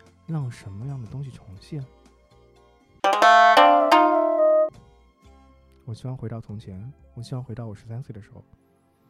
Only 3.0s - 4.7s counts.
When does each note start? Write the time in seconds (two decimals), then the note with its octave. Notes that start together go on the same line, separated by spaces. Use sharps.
3.04 G3
3.13 G#3
3.21 A3 F5
3.57 C4 D4 F5
3.81 E5
3.92 D#4 F4 F5
4.10 F5
4.15 E5
4.38 D#5